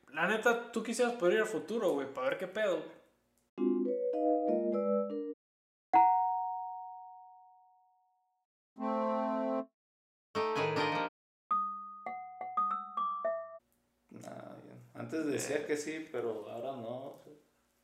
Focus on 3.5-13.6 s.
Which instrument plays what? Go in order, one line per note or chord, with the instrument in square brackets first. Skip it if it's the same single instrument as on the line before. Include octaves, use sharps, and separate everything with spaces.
[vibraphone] G#3 C4 D4 F4 F#4
B4 C#5
D#4 B4 D#5 F5
G#3 A#3 F4 A#4 D#5
G#3 B4 D5 E6
D4 A#4
[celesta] F#5 A#5
[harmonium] A3 C4
[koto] A3 D#4 G4
A2 D#3 G#4 B4 G#5
D4 D#4 F4 G4 A#4 D#5
F3 A#3
[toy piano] D#6
F#5
F#5
D#6
E6
D6
E5